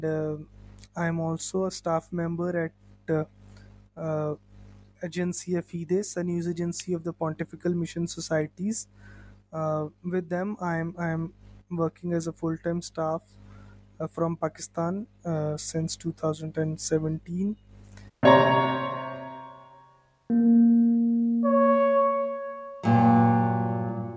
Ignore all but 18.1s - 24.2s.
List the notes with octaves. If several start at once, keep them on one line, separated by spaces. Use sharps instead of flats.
C3 C#5 A#5
A#3
C#5
G2 A#2 F#3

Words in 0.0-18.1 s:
uh, I am also a staff member at uh, Agencia Fides, a news agency of the Pontifical Mission Societies. Uh, with them, I am I am working as a full time staff uh, from Pakistan uh, since 2017,